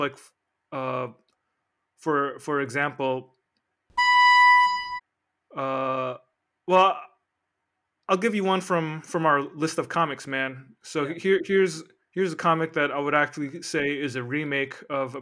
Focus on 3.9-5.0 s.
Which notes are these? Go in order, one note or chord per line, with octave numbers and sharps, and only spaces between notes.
B5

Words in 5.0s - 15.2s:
uh, well, I'll give you one from from our list of comics, man. So Yeah. here here's here's a comic that I would actually say is a remake of a